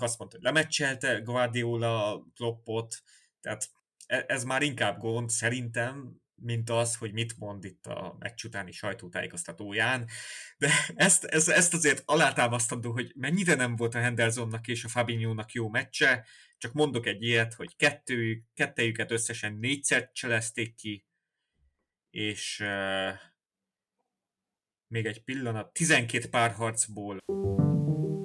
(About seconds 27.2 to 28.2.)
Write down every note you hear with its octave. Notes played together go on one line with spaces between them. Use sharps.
G3
G2
D3
D3
D#3
G3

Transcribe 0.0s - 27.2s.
azt mondta, hogy lemeccselte Guardiola Kloppot, tehát e, ez már inkább gond szerintem, mint az, hogy mit mond itt a meccs utáni sajtótájékoztatóján. De ezt, ezt, ezt azért alátámasztandó, hogy mennyire nem volt a Hendersonnak és a Fabinho-nak jó meccse, csak mondok egy ilyet, hogy kettő, kettejüket összesen négyszer cselezték ki, és még egy pillanat, 12 párharcból